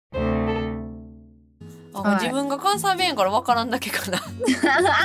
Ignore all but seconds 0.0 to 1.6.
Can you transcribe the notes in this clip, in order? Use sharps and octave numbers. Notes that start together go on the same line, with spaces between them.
D2 C3 A3 C5
A4